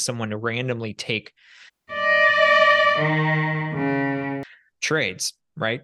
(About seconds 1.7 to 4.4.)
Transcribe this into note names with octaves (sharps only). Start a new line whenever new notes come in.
D5 D#5
D#3
C#3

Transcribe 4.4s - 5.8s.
trades right?